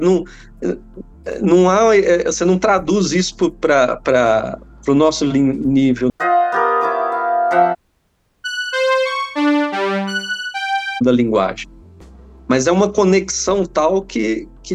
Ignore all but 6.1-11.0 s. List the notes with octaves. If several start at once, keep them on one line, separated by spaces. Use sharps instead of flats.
F4 C5 D#5 F#5
B3 G4 A#4
E4 C#5 D6 D#6
F5
F3 C4 E5 F#5
F#6
C5
C#6
D4
G3
F#6
G5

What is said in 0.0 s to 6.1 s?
não, não há, é, você não traduz isso para o nosso nível